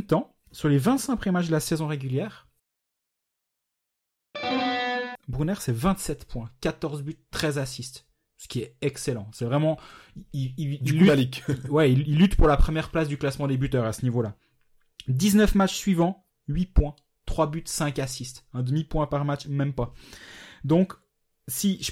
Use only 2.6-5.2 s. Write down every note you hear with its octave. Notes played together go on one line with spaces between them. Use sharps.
D5
B3
C4
B3